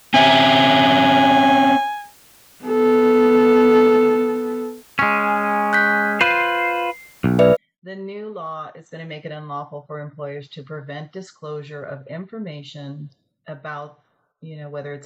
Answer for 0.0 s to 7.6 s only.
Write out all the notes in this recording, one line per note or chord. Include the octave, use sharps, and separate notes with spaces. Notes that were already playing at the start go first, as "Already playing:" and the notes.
C4 C#4 E5 G#5
B3 A4
G#3 C#4
F#6 G6 B6
F4 B4 C5 C7
B1
B4 D5 E5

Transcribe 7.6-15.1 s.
The new law is going to make it unlawful for employers to prevent disclosure of information about, you know, whether it's